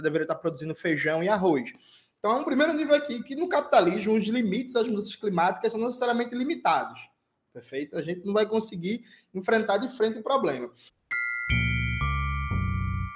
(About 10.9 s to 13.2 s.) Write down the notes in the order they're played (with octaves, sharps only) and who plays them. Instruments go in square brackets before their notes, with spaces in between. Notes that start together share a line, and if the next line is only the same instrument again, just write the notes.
[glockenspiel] F6 B6 C7
[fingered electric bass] C#2 A#2 F3 [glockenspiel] C#7 D7 G7
[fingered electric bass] C#2 [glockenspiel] D6
[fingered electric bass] F#1 B1 F#2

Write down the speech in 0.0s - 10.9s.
deveria estar produzindo feijão e arroz. Então, é um primeiro nível aqui que no capitalismo os limites às mudanças climáticas são necessariamente limitados perfeito? A gente não vai conseguir enfrentar de frente o problema.